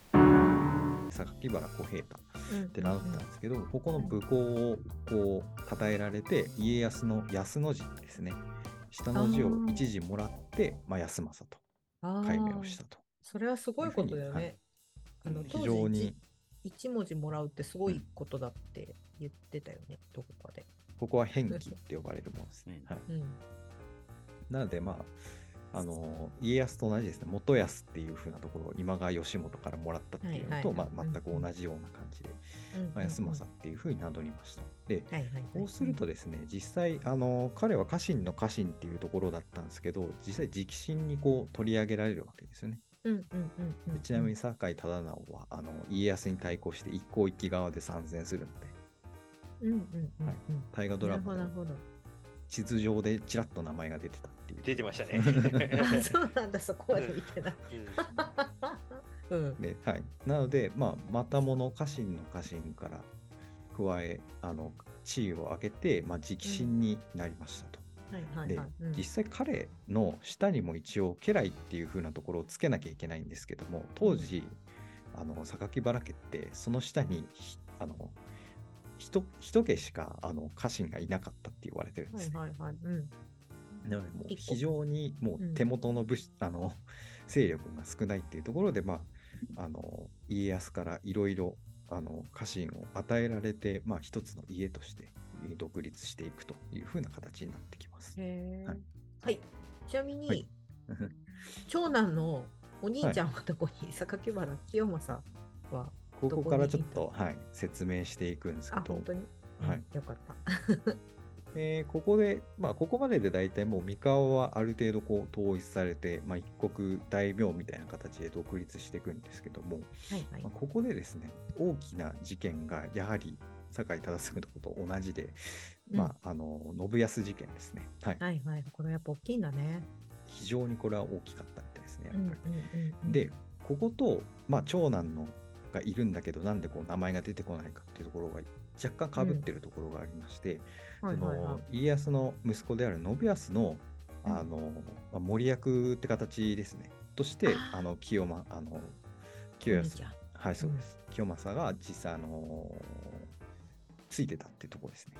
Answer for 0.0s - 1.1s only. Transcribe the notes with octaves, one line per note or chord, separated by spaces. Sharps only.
E1 D2 D3 F#3